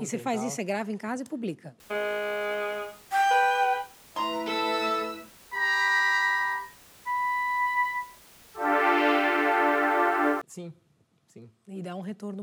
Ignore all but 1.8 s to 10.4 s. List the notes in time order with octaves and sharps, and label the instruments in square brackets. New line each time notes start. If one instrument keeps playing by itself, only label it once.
[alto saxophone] G#3
[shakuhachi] G5
[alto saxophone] B4
[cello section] A3 E4 B4 [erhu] A#5 [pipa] C6
[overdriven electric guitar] A4 [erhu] E6
[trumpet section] G4 A#5 B5
[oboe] B5
[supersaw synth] D4 F4 G4 A4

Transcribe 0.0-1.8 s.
você faz tal. isso, você grava em casa e publica.